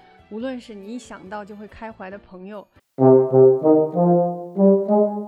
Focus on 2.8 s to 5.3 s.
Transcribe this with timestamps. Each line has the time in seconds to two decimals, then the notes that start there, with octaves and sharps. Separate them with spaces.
3.00 C3
3.32 C3
3.63 D#3
3.94 F3
4.58 G3
4.88 G#3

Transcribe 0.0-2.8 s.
无论是你一想到就会开怀的朋友，